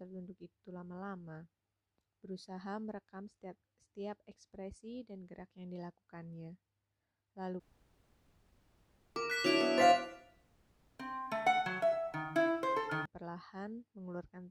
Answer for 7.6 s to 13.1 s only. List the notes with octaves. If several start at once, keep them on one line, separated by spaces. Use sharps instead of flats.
A#4 D6
F#6 B6
F#3 D4 E4 D7 F7
B3
C5 F5 A6 B6 F7
C4
A3
F#5
F#3
E5
D#3
E4
C5
A4
D#3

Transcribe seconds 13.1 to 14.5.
perlahan mengulurkan